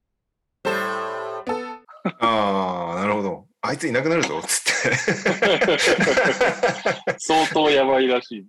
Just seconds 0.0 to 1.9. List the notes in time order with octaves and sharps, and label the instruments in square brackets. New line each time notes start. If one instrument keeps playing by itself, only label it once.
[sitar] A2 A4 C5 [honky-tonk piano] G3
[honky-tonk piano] B3 A4